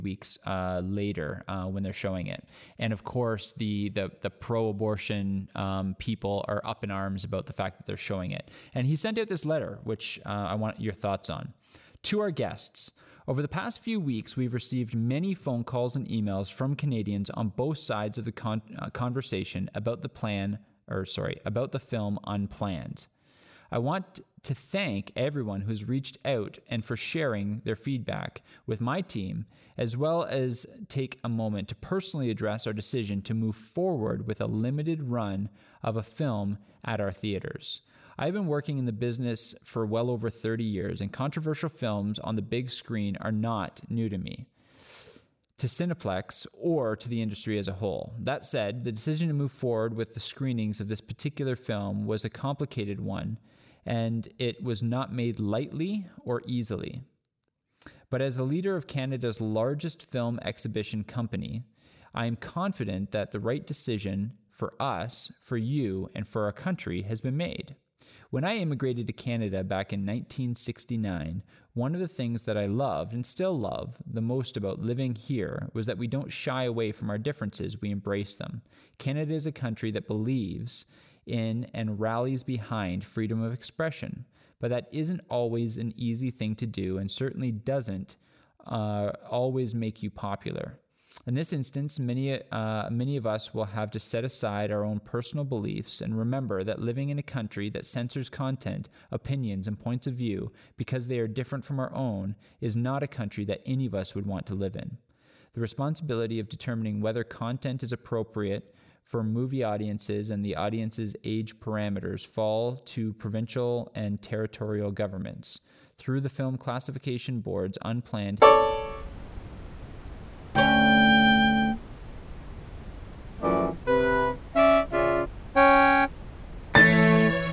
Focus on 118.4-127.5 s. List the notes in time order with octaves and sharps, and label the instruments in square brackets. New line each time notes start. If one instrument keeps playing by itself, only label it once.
[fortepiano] A4 C#5 D5
[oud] D2 C#4 [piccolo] G5
[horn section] F#2 E3 F3 A3 D5
C3 B4
C#4 D5 E5
C#3 C#4 F4 D5 E5
[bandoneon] C#4 C#5 G5
[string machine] E3 C#5 [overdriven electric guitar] A3 [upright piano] A6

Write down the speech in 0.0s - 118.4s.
weeks uh, later uh, when they're showing it. And of course, the the, the pro-abortion um, people are up in arms about the fact that they're showing it. And he sent out this letter, which uh, I want your thoughts on. To our guests. Over the past few weeks, we've received many phone calls and emails from Canadians on both sides of the con- uh, conversation about the plan, or sorry, about the film Unplanned. I want to thank everyone who's reached out and for sharing their feedback with my team, as well as take a moment to personally address our decision to move forward with a limited run of a film at our theaters. I've been working in the business for well over 30 years, and controversial films on the big screen are not new to me, to Cineplex, or to the industry as a whole. That said, the decision to move forward with the screenings of this particular film was a complicated one, and it was not made lightly or easily. But as the leader of Canada's largest film exhibition company, I am confident that the right decision for us, for you, and for our country has been made. When I immigrated to Canada back in 1969, one of the things that I loved and still love the most about living here was that we don't shy away from our differences, we embrace them. Canada is a country that believes in and rallies behind freedom of expression, but that isn't always an easy thing to do and certainly doesn't uh, always make you popular. In this instance, many, uh, many of us will have to set aside our own personal beliefs and remember that living in a country that censors content, opinions, and points of view because they are different from our own is not a country that any of us would want to live in. The responsibility of determining whether content is appropriate for movie audiences and the audience's age parameters fall to provincial and territorial governments. Through the film classification boards, Unplanned